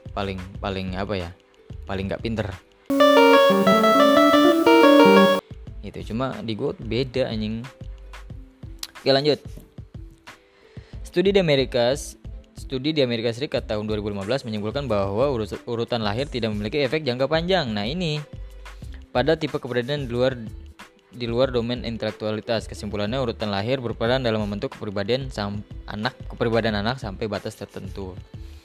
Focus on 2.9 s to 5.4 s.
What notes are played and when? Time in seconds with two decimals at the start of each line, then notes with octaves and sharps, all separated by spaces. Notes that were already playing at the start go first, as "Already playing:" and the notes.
Already playing: C#4
3.00 D5
3.17 A#4
3.33 C#5
3.50 G3
3.66 G3 E5
3.72 A3
3.83 E5
3.95 C#4 D5
4.17 D4 E5
4.33 D4 D5
4.44 F4
4.50 E4
4.66 E4 A#4
4.83 D4 C#5
5.00 A#4
5.05 G3
5.16 C#5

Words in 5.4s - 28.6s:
itu cuma di gue beda anjing. Oke lanjut. Studi di Amerika Studi di Amerika Serikat tahun 2015 menyimpulkan bahwa urutan lahir tidak memiliki efek jangka panjang. Nah ini pada tipe keberadaan di luar di luar domain intelektualitas. Kesimpulannya urutan lahir berperan dalam membentuk kepribadian sang anak kepribadian anak sampai batas tertentu.